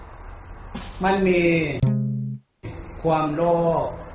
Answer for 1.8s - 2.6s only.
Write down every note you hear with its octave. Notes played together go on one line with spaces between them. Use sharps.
C3 G#3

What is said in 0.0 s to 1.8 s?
มันมี